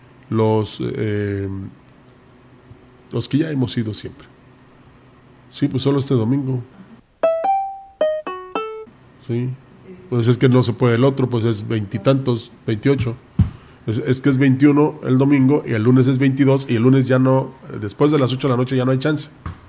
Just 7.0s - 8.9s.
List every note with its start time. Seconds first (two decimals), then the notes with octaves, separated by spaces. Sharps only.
7.23 E5
7.44 G5
8.01 D#5
8.27 F#4
8.55 A4